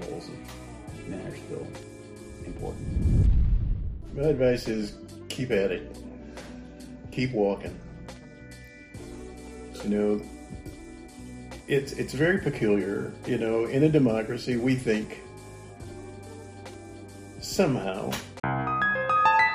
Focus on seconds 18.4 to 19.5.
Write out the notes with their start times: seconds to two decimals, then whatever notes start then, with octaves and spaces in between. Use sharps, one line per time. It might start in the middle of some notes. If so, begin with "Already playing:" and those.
18.43 C2
18.67 D#6
18.82 G#6
18.95 C5
19.09 D#6
19.25 A5
19.39 B6